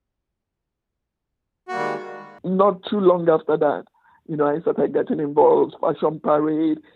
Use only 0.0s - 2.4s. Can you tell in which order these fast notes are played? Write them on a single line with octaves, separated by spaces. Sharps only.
F#4 A#3 G3 D#3 G#3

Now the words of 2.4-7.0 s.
not too long after that, you know, I started getting involved, fashion parade,